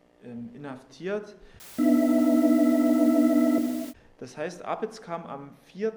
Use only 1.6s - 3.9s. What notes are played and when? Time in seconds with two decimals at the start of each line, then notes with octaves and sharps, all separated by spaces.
1.78 B3 D4 D#4 E5